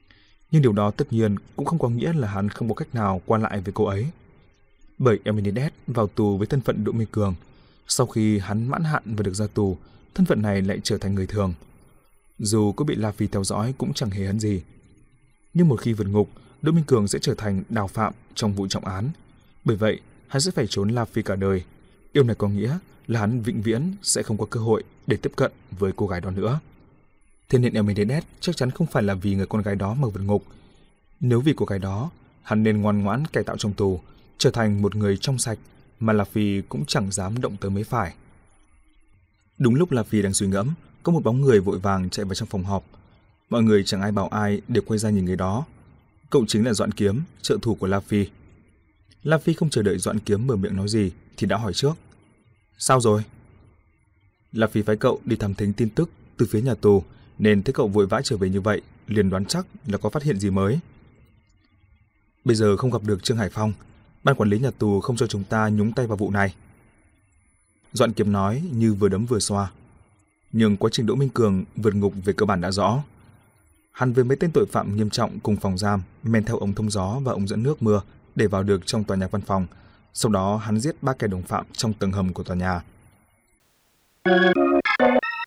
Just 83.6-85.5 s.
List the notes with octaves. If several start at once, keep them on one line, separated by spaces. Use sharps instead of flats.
F#3 F4 C#5 F#5 G#6
C#4 F4 D#5
G#5 A5 C6 C#6 D#6 E6
B3 C5 C#5 D#5 F#5 A5
A#5 E6